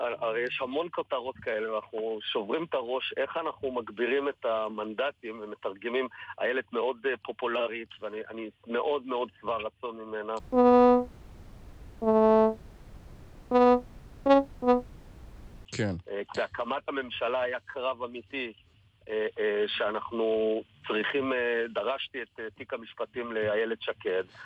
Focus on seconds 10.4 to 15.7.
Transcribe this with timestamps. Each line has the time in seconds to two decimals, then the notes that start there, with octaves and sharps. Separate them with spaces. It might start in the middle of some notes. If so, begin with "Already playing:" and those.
10.54 B3
12.03 A3
13.51 B3
14.26 C#4
14.63 B3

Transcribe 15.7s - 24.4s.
כן. אה, כשהקמת הממשלה היה קרב אמיתי. אה, אה, שאנחנו צריכים, אה, דרשתי את תיק המשפטים לאיילת שקד,